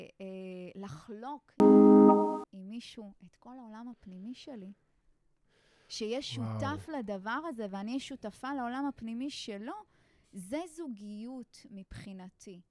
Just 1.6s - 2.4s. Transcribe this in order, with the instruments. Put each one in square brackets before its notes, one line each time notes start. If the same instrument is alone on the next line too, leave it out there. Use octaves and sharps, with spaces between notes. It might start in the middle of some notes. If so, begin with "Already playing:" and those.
Already playing: [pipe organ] G#3 C4 D#4 G#4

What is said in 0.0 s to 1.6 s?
אה, לחלוק